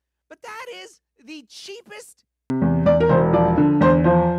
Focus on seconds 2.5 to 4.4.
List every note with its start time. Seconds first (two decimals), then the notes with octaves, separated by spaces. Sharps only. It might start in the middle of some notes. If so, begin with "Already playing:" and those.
Already playing: C3
2.62 E2
2.86 E2 D5
3.00 A#4
3.09 E1 C5
3.33 F3 D5
3.58 D3
3.81 E2 C5
4.04 F3 C5